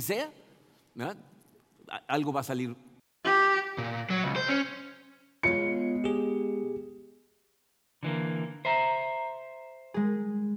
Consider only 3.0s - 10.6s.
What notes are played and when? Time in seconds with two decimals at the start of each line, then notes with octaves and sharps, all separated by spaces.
3.25 G4
3.78 A#2
4.10 F#3
4.24 C#2
4.36 C5
4.49 C#4
5.43 B2 G#3 F4 C#5 C#7
6.04 G4 G#4
8.03 D3 E3 A#3
8.65 C5 E5 A#5
9.94 G#3 G#4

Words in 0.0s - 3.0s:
sea, algo va a salir